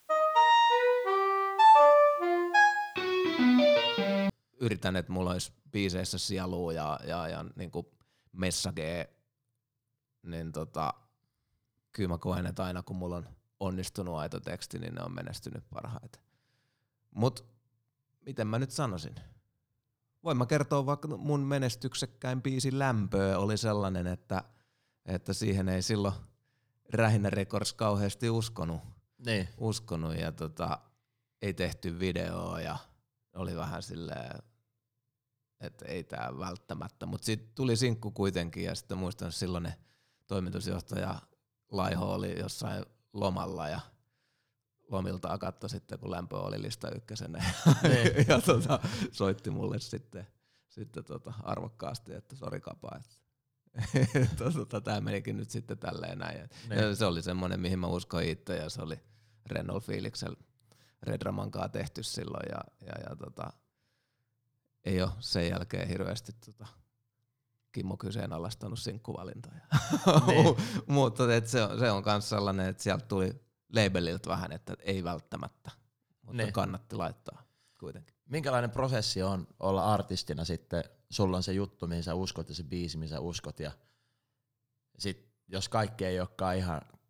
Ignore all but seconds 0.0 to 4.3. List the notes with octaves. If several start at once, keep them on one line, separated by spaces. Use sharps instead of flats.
D#5
A#5
B4
G4
A5
D5
F4
G#5
F#4
E4
B3
D5
A#4
G3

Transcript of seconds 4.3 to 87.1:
yritän, että mulla olisi biiseissä sielua ja, ja, ja niinku messagee, niin tota, kyllä mä koen, että aina kun mulla on onnistunut aito teksti, niin ne on menestynyt parhaiten. Mutta miten mä nyt sanoisin? Voin mä kertoa vaikka mun menestyksekkäin biisi Lämpöä oli sellainen, että, että siihen ei silloin Rähinnä Records kauheasti uskonut, Niin. uskonut ja tota, ei tehty videoa ja oli vähän silleen, että ei tää välttämättä. Mutta sitten tuli sinkku kuitenkin ja sitten muistan silloin ne toimitusjohtaja Laiho oli jossain lomalla ja lomilta katto sitten, kun lämpö oli lista ykkösenä. Niin. ja tota, soitti mulle sitten, sitten tota, arvokkaasti, että sori kapa, että tota, tämä menikin nyt sitten tälleen näin. Ja, Niin. ja se oli semmoinen, mihin mä uskoin itse ja se oli Renol Fiiliksellä Redraman kanssa tehty silloin ja, ja, ja tota, ei ole sen jälkeen hirveästi tota, Kimmo kyseenalaistanut sinkkuvalintoja. Niin. Mutta et se on, se on myös sellainen, että sieltä tuli labelilta vähän, että ei välttämättä, mutta Niin. kannatti laittaa kuitenkin. Minkälainen prosessi on olla artistina sitten? Sulla on se juttu, mihin sä uskot ja se biisi, mihin sä uskot. Ja sit, jos kaikki ei olekaan ihan